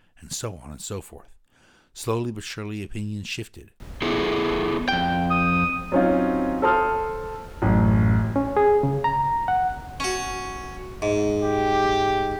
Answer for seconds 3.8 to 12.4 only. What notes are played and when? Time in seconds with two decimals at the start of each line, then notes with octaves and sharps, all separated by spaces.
4.02 B3 E4 G#4 A4
4.88 F2 G5
5.30 D#6
5.92 F#3 C4 C#4 D#4 F4
6.62 A4 C5 A5 C6 D#6 F6
7.62 A1 F#2
8.36 C#4
8.57 G#4
8.83 C#3
9.04 A#5
9.48 F#5
10.00 C#4 F#4
11.02 G#2
11.43 G4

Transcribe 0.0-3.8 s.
and so on and so forth. Slowly but surely, opinions shifted.